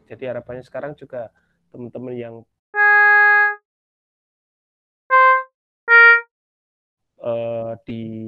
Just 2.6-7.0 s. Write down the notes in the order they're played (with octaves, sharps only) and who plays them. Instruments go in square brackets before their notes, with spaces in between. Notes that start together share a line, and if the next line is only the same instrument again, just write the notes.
[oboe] G#4
C5
A#4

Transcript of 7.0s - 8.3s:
uh, di